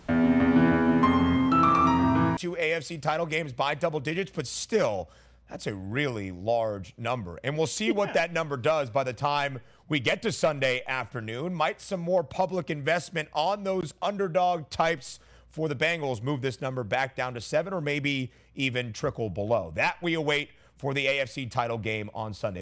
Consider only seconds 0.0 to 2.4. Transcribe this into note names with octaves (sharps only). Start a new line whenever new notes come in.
E2
C3
E2
E3
E2
C3
F2 C6
C3
F2
E3 E6
D6
F2
D6
C3 A#5
A2
E3